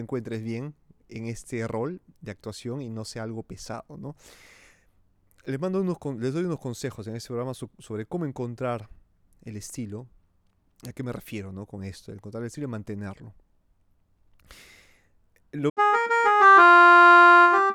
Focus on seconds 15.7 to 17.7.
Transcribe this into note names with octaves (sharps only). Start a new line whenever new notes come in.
G#4
A#4
A#4
G#4
G4
F4
G4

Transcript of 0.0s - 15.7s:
encuentres bien en este rol de actuación y no sea algo pesado, ¿no? Les, mando unos, les doy unos consejos en este programa sobre cómo encontrar el estilo. ¿A qué me refiero ¿no? con esto? Encontrar el estilo y mantenerlo lo